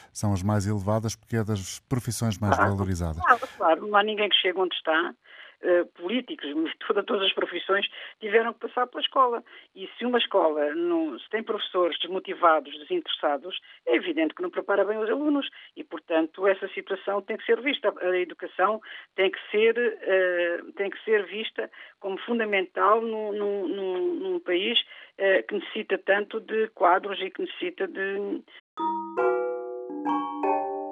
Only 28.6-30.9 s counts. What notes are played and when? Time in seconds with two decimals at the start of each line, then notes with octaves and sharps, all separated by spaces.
28.77 E4 D#6
29.17 F#4 B4 F5 G#5 D6
29.90 D4
30.05 D4 G#5 A#5 C#6
30.43 G4 C#5 D#5 G5 A5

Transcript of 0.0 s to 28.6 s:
são as mais elevadas porque é das profissões mais valorizadas. Claro, claro, não há ninguém que chegue onde está uh, políticos, toda, todas as profissões tiveram que passar pela escola. E se uma escola não, se tem professores desmotivados, desinteressados, é evidente que não prepara bem os alunos e, portanto, essa situação tem que ser vista. A educação tem que ser, uh, tem que ser vista como fundamental num, num, num país que necessita tanto de quadros e que necessita de,